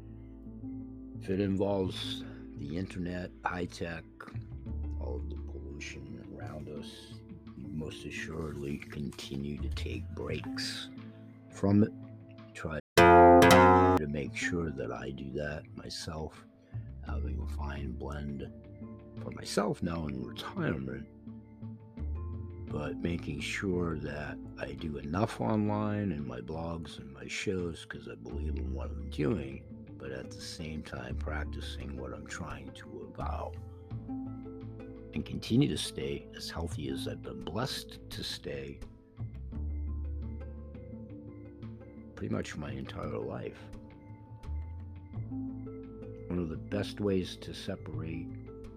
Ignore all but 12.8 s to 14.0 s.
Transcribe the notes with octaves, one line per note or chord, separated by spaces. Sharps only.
F2
F2
F#2